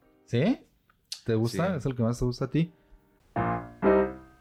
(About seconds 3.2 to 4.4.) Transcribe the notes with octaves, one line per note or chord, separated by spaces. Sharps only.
A#1 A#2 A#3 F4
C2 C3 G3 C4 D#4